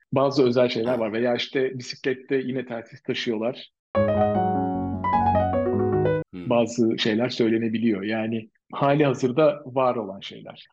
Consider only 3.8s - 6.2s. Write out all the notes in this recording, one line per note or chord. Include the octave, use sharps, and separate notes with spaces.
G#2 C#5
D#5
G#2 F#5
D#5
F#3 F#5
C#4
F#1
F#2
B5
F#1 G#5
F#5
G#5
F#2 D#5
F#5
B3 C#5
F#4
G#2
F#4
D#3 F#4
B4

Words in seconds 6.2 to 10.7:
Hmm. Bazı şeyler söylenebiliyor. Yani hali hazırda var olan şeyler.